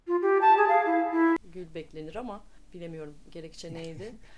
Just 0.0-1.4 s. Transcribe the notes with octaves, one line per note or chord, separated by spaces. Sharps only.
F4
G4
A5
G#4
F5
E4
E4